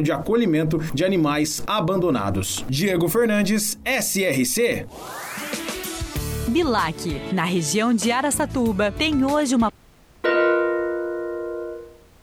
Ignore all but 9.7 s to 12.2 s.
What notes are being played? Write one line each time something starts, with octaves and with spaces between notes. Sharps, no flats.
F4 A#4 B4 D#5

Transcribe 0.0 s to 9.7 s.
de acolhimento de animais abandonados. Diego Fernandes, SRC. Bilac, na região de Araçatuba, tem hoje uma